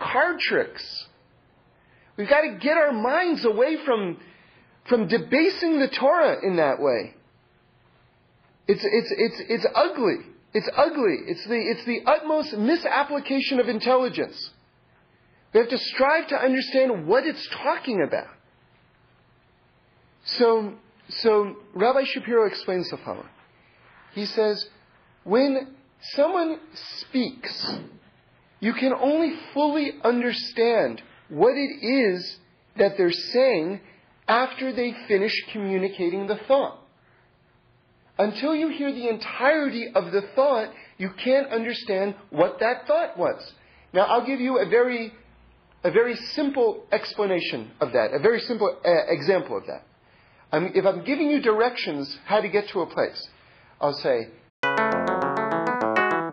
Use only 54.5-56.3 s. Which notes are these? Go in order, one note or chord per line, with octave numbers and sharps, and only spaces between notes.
C#3 B4
A3
F2
F#3
C#3
A3
E3
B3
A2
G#3 F#4
E3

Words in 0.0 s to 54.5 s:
card tricks. We've got to get our minds away from, from debasing the Torah in that way. It's, it's, it's, it's ugly. It's ugly. It's the, it's the utmost misapplication of intelligence. We have to strive to understand what it's talking about. So, so Rabbi Shapiro explains the following. He says, when someone speaks, you can only fully understand what it is that they're saying after they finish communicating the thought. Until you hear the entirety of the thought, you can't understand what that thought was. Now, I'll give you a very, a very simple explanation of that, a very simple uh, example of that. I'm, if I'm giving you directions how to get to a place, I'll say,